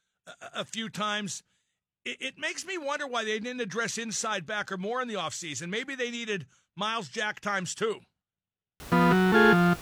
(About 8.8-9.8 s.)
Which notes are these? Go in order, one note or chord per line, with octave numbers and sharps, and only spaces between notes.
F3 B3
F#3
A3 F4 G#4
F3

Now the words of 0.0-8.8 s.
a, a few times. It, it, makes me wonder why they didn't address inside backer more in the offseason. Maybe they needed Myles Jack times two.